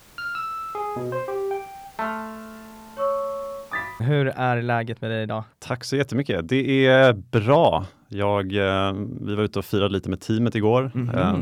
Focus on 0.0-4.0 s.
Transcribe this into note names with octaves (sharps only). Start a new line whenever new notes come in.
F6
E6
G#4
B2
C5
G4
G5
A3 A5 C6 F6
C#5 C#6 E6
B5 D6 D#6 A6 B6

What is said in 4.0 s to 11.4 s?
Hur är läget med dig idag? Tack så jättemycket. Det är bra. Jag, eh, vi var ute och firade lite med teamet igår, mm -hmm.